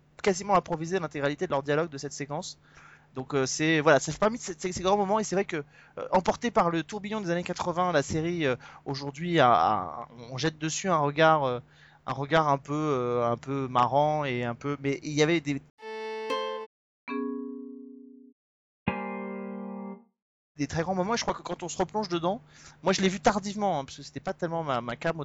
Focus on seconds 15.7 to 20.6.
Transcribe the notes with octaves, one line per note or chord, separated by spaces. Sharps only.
A3 A4
C5
B3 C#4 G#4
G3 A#3 G4 C5 G#5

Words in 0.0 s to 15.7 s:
quasiment improviser l'intégralité de leur dialogue de cette séquence. Donc euh, c'est voilà, ça fait parmi ces, ces- grands moments et c'est vrai que euh, emporté par le tourbillon des années 80, la série euh, aujourd'hui on jette dessus un regard un regard un peu un peu marrant et un peu mais il y avait des,